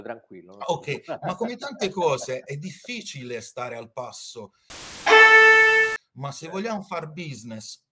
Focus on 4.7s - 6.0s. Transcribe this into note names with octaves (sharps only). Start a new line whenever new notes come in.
A4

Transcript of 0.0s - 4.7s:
tranquillo. Ok, ma come tante cose è difficile stare al passo,